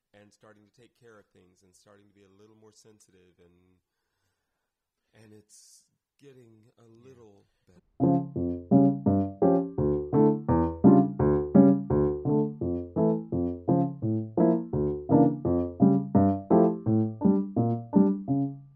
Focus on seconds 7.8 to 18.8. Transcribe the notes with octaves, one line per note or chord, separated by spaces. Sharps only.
C#3 F3
F2
C#3 G3 C#4
G2
F3 C#4 G4
D2
D3 A3 E4
E2
C#3 G3 D4 F4
D2
C#3 G3 C#4
D2
D3 A3
F2
E3 A3 E4
F2
C#3 F3
A2
F3 A#3 E4
D2
C#3 E3 A#3 D4
F2
C#3 G3
G2
F3 A3 E4 G4
A2
G3 D4
A#2
G3 D4
C#3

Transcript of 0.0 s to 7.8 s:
and starting to take care of things and starting to be a little more sensitive and and it's getting a little better.